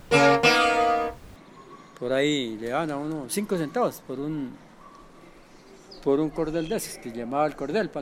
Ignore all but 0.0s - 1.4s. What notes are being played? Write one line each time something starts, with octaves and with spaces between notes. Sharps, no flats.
C#3 A#3 A#4
A#3 B3 D#4